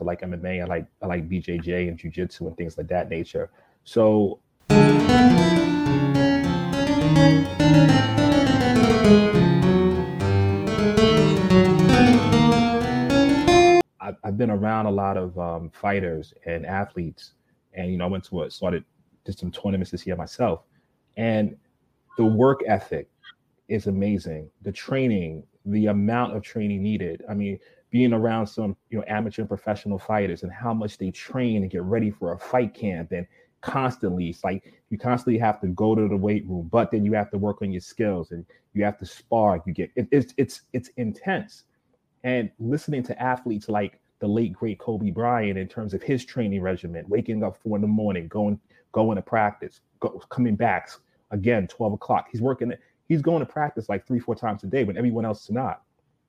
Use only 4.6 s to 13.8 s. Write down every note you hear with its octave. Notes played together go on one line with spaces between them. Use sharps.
D3 F3 G#3
A#3
F#2 A3
B3
A#3
D3 F3
E4
E2 D4
C#3 F3
E2 C#4
C#3 F3 C4
F#2 C#4
D4
D#3 D#4
C#4
F#2
C#4
D#3 D4
C#4
A2 C4
E3 D4
C#4
A2 C4
B3
E3 A3
A#3
A3
E2 G#3
C#3 F3
E2 F#3
C#3 F3
G2 G3
D#3
A3
G2 G#3
A3
D#3
G3
G#2 F#3
F#3
D#3 F#3
F#3
C4
G#2 B3
A#3
A3
D#3
A#3
E2 A#3
C3 E3 B3
E2 C#4
D4
C3 E3
F4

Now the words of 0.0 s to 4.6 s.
I like MMA. I like I like BJJ and jujitsu and things like that nature. So